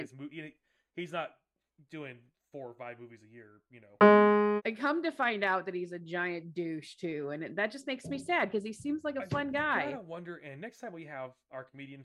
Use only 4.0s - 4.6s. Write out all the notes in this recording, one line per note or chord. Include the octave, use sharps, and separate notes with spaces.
G#3